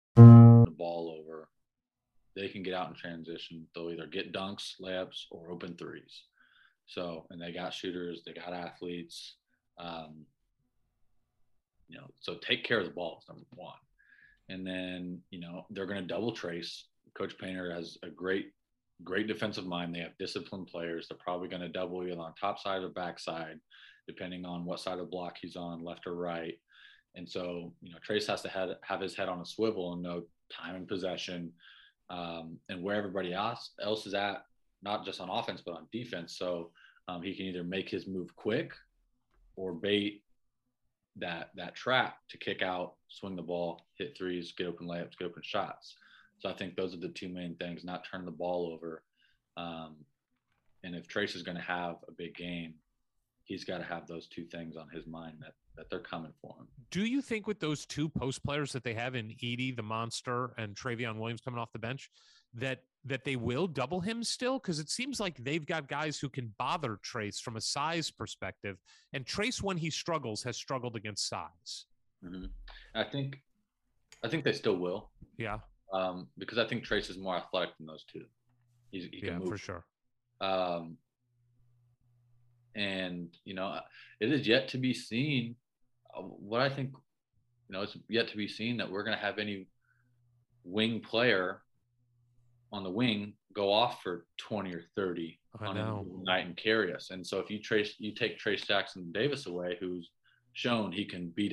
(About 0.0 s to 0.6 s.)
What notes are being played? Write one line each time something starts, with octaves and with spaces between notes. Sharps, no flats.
A#2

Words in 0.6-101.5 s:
the ball over, they can get out in transition. They'll either get dunks, layups, or open threes. So, and they got shooters, they got athletes. Um, you know, so take care of the ball is number one. And then, you know, they're going to double Trayce. Coach Painter has a great, great defensive mind. They have disciplined players. They're probably going to double you on top side or back side, depending on what side of block he's on, left or right. And so, you know, Trayce has to have, have his head on a swivel and know time and possession um, and where everybody else, else is at, not just on offense, but on defense. So um, he can either make his move quick or bait that that trap to kick out, swing the ball, hit threes, get open layups, get open shots. So I think those are the two main things: not turn the ball over. Um, and if Trayce is going to have a big game, he's got to have those two things on his mind that that they're coming for him. Do you think with those two post players that they have in Edey, the monster, and Trevion Williams coming off the bench, that that they will double him still? Because it seems like they've got guys who can bother Trayce from a size perspective, and Trayce, when he struggles, has struggled against size. hmm I think, I think they still will, Yeah, um, because I think Trayce is more athletic than those two. He's, he can yeah, move for sure. Um, and you know, it is yet to be seen. Uh, What I think, you know, it's yet to be seen that we're going to have any wing player on the wing go off for 20 or 30 I on know. a night and carry us. And so if you Trayce, you take Trayce Jackson Davis away, who's shown he can beat